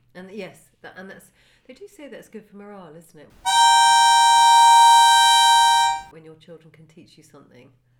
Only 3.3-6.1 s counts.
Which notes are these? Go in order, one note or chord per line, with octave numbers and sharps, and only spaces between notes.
G5 A#5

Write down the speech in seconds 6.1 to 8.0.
When your children can teach you something.